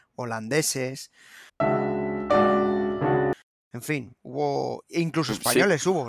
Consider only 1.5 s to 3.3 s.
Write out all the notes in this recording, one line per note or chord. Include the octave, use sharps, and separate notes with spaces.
C#2 C#3 G#3 D4 F#4 E5
C#2 C#3 G#3 D4 F#4 D5
C#2 C#3 G#3 D4 F#4